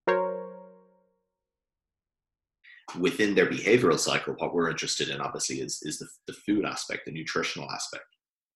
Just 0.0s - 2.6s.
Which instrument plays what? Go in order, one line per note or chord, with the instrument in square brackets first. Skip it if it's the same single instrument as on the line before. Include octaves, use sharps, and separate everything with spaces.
[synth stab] F#3 A#4 C5 C#5